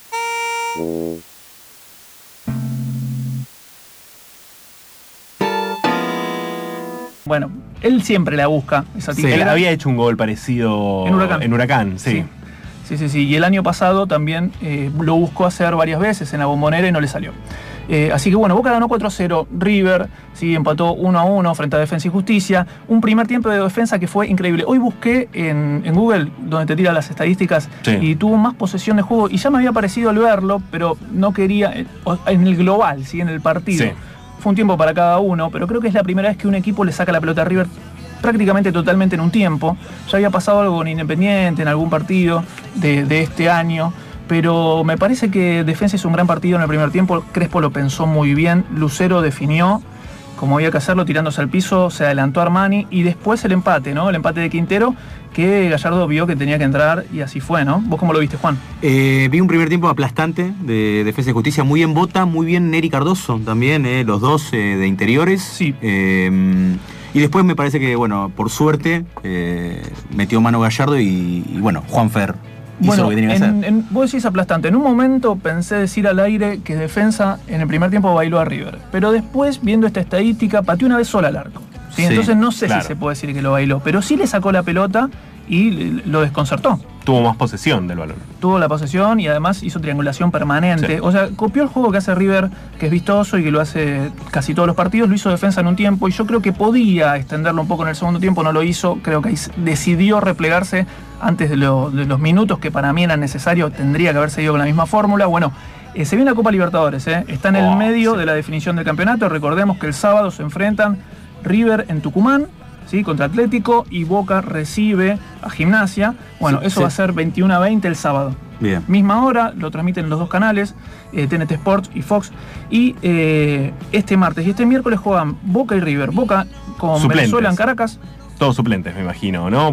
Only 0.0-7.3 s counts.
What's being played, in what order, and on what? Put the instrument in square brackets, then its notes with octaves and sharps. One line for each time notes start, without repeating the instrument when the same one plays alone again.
[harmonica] A#4
[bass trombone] E2
[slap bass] C3 A3 A#3
[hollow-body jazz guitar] G3 [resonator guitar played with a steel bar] F4 A4 A#4 [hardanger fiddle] A5
[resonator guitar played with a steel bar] F3 [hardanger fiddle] G#3 [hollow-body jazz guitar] A#3 B3 E4 [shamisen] C#4 A5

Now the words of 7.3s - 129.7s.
Bueno, él siempre la busca, esa Él tijera. había hecho un gol parecido En Huracán. En Huracán, sí. Sí. Sí, sí, sí. Y el año pasado también eh, lo buscó hacer varias veces en la bombonera y no le salió. Eh, así que bueno, Boca ganó 4-0. River sí, empató 1-1 frente a Defensa y Justicia. Un primer tiempo de defensa que fue increíble. Hoy busqué en, en Google, donde te tira las estadísticas, Sí. y tuvo más posesión de juego. Y ya me había parecido al verlo, pero no quería. eh, En el global, ¿sí? en el partido. Sí. Fue un tiempo para cada uno, pero creo que es la primera vez que un equipo le saca la pelota a River prácticamente totalmente en un tiempo. Ya había pasado algo con Independiente en algún partido de, de este año, pero me parece que Defensa hizo un gran partido en el primer tiempo. Crespo lo pensó muy bien, Lucero definió como había que hacerlo, tirándose al piso, se adelantó Armani y después el empate, ¿no? El empate de Quintero, que Gallardo vio que tenía que entrar y así fue, ¿no? ¿Vos cómo lo viste, Juan? Eh, vi un primer tiempo aplastante de Defensa y Justicia, muy en bota, muy bien Neri Cardoso también, eh, los dos eh, de interiores. Sí. Y después me parece que, bueno, por suerte, eh, metió mano Gallardo y, y, bueno, Juan Fer hizo Bueno, lo que tenía que en- hacer. en- vos decís aplastante. En un momento pensé decir al aire que defensa en el primer tiempo bailó a River. Pero después, viendo esta estadística, pateó una vez sola al arco. ¿sí? Sí, Entonces no sé claro. si se puede decir que lo bailó. Pero sí le sacó la pelota y lo desconcertó. Tuvo más posesión del balón. Tuvo la posesión y además hizo triangulación permanente. Sí. O sea, copió el juego que hace River, que es vistoso y que lo hace casi todos los partidos. Lo hizo defensa en un tiempo y yo creo que podía extenderlo un poco en el segundo tiempo. No lo hizo. Creo que decidió replegarse antes de, lo- de los minutos que para mí eran necesarios. Tendría que haber seguido con la misma fórmula. Bueno. eh, se viene la Copa Libertadores, ¿eh? está en el Oh, medio sí. de la definición del campeonato. Recordemos que el sábado se enfrentan River en Tucumán, ¿sí? contra Atlético, y Boca recibe a Gimnasia. Bueno, Sí, eso sí. va a ser 21 a 20 el sábado. Bien. Misma hora, lo transmiten los dos canales, eh, TNT Sports y Fox. Y eh, este martes y este miércoles juegan Boca y River. Boca con Suplentes. Venezuela en Caracas. Todos suplentes, me imagino, ¿no?